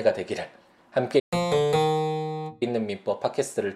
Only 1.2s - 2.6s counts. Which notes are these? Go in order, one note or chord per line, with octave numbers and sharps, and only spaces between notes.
F3
D3
D#3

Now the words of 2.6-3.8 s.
있는 민법 팟캐스트를